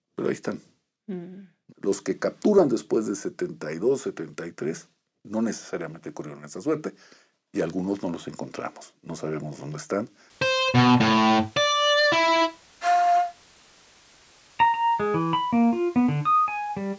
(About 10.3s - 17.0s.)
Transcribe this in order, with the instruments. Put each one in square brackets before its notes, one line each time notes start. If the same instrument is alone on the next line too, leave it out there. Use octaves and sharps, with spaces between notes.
[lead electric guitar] C5
B2
A2
D5
E4
[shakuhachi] F5
[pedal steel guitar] A#5
A#5
G#3
E3
B5
A#3
F4
B3
D3
D#6
G#5
G3